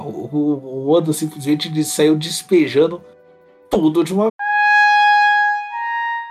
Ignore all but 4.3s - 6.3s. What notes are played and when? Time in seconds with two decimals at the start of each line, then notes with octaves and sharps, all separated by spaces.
4.42 G#5
5.72 A#5